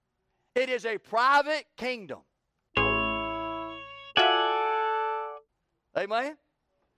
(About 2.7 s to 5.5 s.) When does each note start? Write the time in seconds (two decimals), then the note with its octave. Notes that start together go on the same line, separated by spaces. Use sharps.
2.77 A1 E4 G#4 C#5 C6
4.17 F4 F#4 A4 D5 E5 F#5 G#5